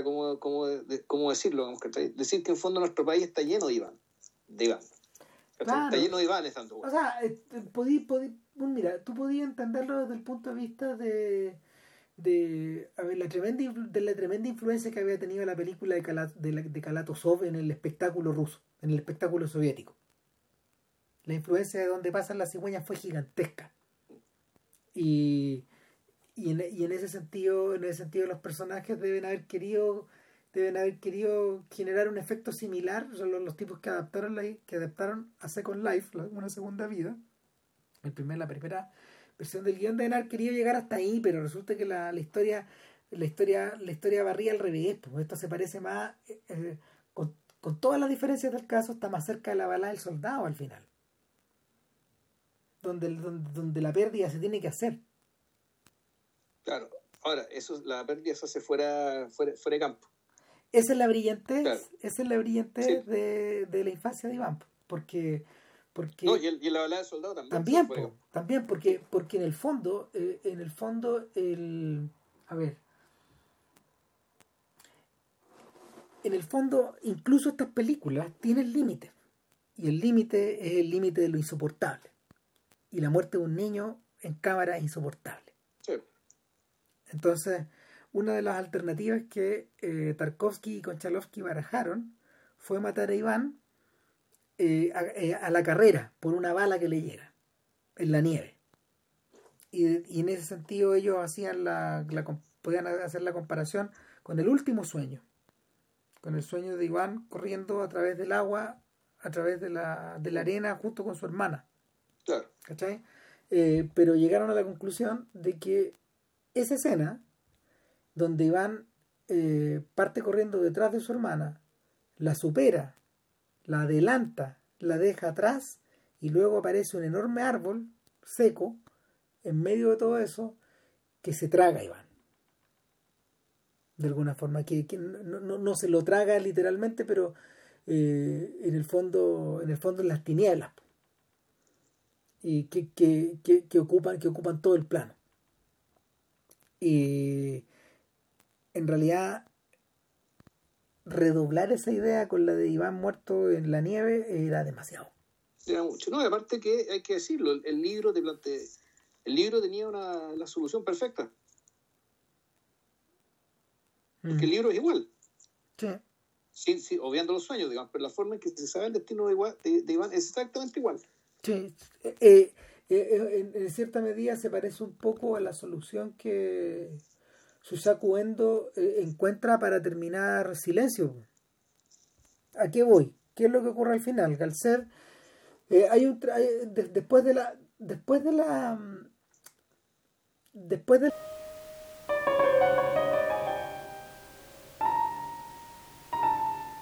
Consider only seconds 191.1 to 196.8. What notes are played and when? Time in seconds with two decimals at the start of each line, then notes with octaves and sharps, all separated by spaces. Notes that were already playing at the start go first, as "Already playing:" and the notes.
Already playing: D#5
192.09 D5
192.27 C#5
192.39 C#5
192.44 C5
192.61 F#5
192.78 C#5
192.96 D#5
193.13 D5
193.30 G#5
193.47 G5
194.81 A5
194.85 A#5
196.13 A#5
196.23 A5